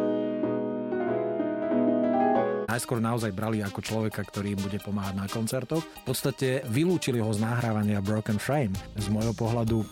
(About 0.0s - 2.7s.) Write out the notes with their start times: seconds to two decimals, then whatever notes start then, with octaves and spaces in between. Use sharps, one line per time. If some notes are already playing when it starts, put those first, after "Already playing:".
Already playing: B2 G#3 B3 D#4
0.43 B2 G#3 B3 D#4
0.92 F#4
1.00 F4
1.07 B2 G#3 B3 E4
1.39 D#4
1.62 E4
1.71 B2 G#3 B3 D#4
1.87 D#4
2.03 E4
2.13 G4
2.20 G#4
2.35 B2 G#3 B3 C#5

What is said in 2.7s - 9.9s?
najskôr naozaj brali ako človeka, ktorý im bude pomáhať na koncertoch. V podstate vylúčili ho z nahrávania Broken Frame. Z môjho pohľadu